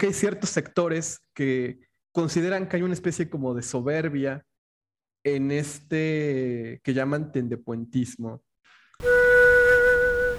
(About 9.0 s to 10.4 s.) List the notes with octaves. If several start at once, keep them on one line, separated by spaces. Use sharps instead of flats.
B4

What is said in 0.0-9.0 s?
que hay ciertos sectores que consideran que hay una especie como de soberbia en este que llaman tendepuentismo.